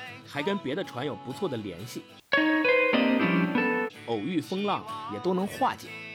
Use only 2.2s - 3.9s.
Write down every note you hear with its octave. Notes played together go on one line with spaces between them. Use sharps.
D#4 C#5
B4 C5
A#3 C4 D4 G4 D5 D#5
F3 G3 C#4 D4 E4 G4
B3 A4